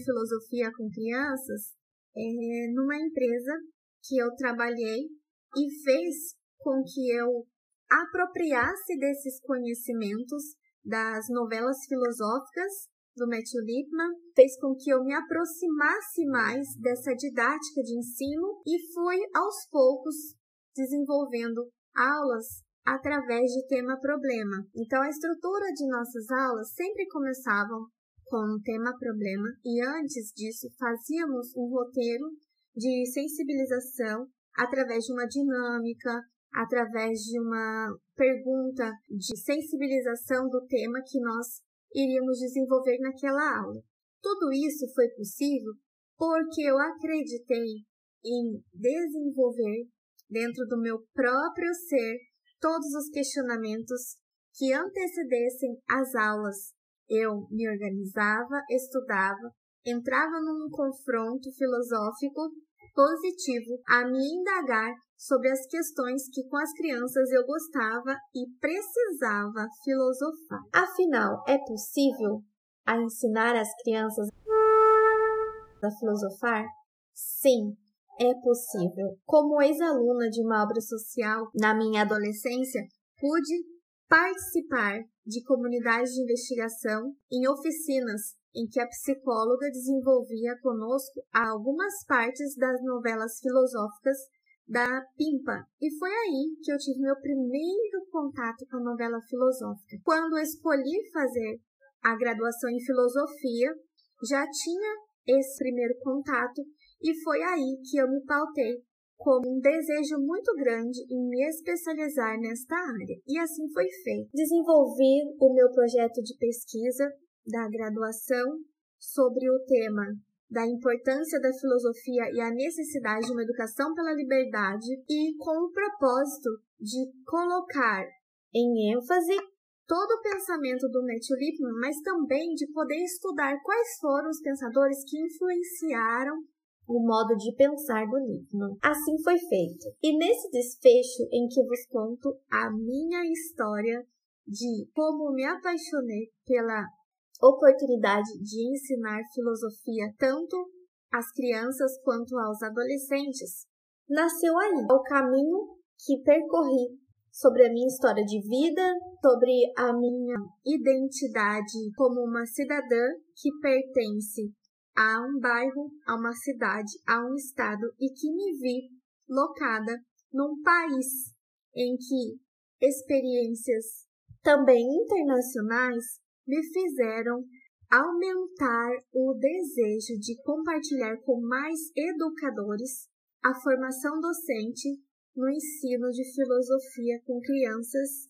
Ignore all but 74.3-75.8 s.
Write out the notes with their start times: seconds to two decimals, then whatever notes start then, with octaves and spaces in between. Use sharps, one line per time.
74.47 A4